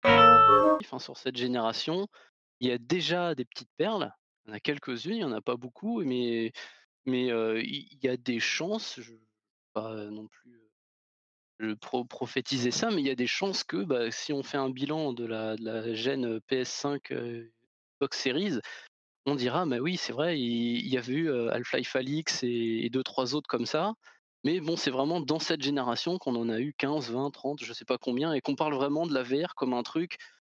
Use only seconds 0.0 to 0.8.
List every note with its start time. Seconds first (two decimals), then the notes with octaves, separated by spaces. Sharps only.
0.05 G#1 A#3 B3 E4 A#4 C#5
0.18 A4
0.48 D4 G#4 C5 C#6
0.62 D#4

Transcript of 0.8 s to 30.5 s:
Enfin sur cette génération, il y a déjà des petites perles. Il y en a quelques-unes, il y en a pas beaucoup, mais mais euh, il y a des chances. Je pas non plus pro prophétiser ça, mais il y a des chances que bah, si on fait un bilan de la, de la gêne PS5 euh, Xbox Series, on dira, bah oui, c'est vrai, il, y avait eu euh, Half-Life Alix et, deux, trois autres comme ça. Mais bon, c'est vraiment dans cette génération qu'on en a eu 15, 20, 30, je sais pas combien, et qu'on parle vraiment de la VR comme un truc,